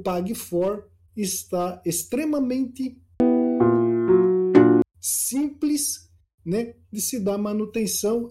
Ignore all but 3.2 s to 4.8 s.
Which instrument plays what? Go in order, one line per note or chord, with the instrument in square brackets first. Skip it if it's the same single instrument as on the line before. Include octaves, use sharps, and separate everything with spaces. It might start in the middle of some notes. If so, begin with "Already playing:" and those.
Already playing: [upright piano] B3 [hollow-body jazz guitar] E4 G4
[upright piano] A#2
F#3
[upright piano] A#2 [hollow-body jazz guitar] D4 F#4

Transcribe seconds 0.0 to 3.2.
Pag4 está extremamente